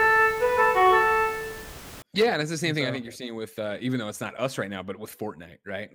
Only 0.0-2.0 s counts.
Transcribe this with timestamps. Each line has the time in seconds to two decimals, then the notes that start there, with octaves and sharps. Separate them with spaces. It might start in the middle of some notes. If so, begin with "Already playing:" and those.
Already playing: A4
0.41 B4
0.58 A4
0.75 F#4
0.93 A4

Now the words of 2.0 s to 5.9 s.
Yeah, and it's the same thing I think you're seeing with uh, even though it's not us right now, but with Fortnite, right?